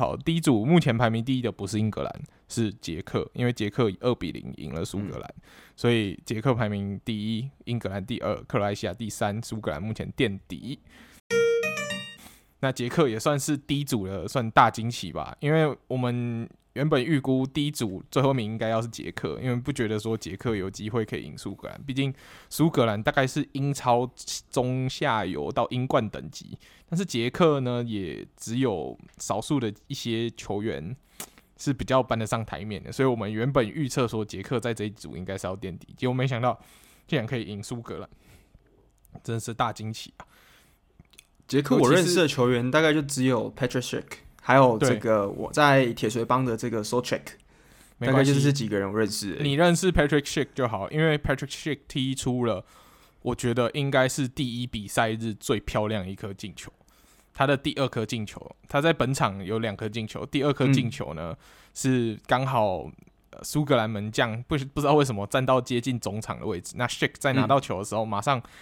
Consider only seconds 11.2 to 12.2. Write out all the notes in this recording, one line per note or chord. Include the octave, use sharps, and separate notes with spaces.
A#4
D#5
D5
A#5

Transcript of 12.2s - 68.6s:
那捷克也算是 D 组的算大惊喜吧，因为我们。原本预估第一组最后一名应该要是捷克，因为不觉得说捷克有机会可以赢苏格兰。毕竟苏格兰大概是英超中下游到英冠等级，但是捷克呢，也只有少数的一些球员是比较搬得上台面的。所以我们原本预测说捷克在这一组应该是要垫底，结果没想到竟然可以赢苏格兰，真是大惊喜啊！捷克我认识的球员大概就只有 Petr Cech。还有这个我在铁锤帮的这个 Souček，大概就是这几个人我认识。你认识 Patrick Schick 就好，因为 Patrick Schick 踢出了，我觉得应该是第一比赛日最漂亮一颗进球。他的第二颗进球，他在本场有两颗进球，第二颗进球呢、嗯、是刚好 苏格兰门将不不知道为什么站到接近中场的位置，那 Schick 在拿到球的时候马上